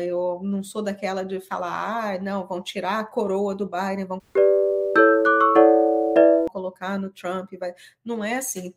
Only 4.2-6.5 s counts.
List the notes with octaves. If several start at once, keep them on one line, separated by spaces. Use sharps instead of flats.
G4 B4 D5
E4 A4 C#5 E6 G6
D6 F#6
C#6 E6
E4 A4 C#5 D5 F#5
E4 B4 D5 E5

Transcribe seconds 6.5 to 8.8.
colocar no Trump. Vai... Não é assim.